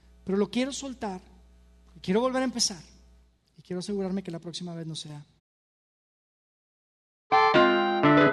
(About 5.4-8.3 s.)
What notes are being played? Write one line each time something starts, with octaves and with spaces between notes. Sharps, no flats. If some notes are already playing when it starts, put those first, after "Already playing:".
A4 G5 C6 D6
G#3 C4 F4 G5
D3 D4 E5
G#4 B4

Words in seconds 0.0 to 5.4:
pero lo quiero soltar, quiero volver a empezar y quiero asegurarme que la próxima vez no sea